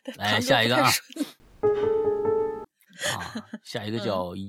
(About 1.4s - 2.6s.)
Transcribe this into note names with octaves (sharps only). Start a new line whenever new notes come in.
G#4
A4
G#4
A4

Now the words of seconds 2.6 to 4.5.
啊，下一个叫